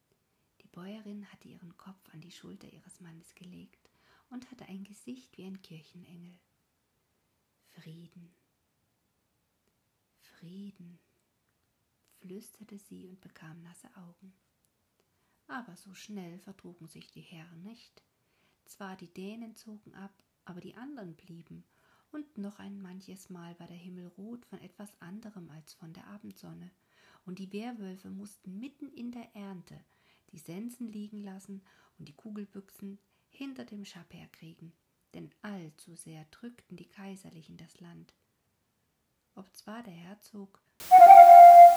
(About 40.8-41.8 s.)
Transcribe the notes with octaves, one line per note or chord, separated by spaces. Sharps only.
F#5
F5
G5
F5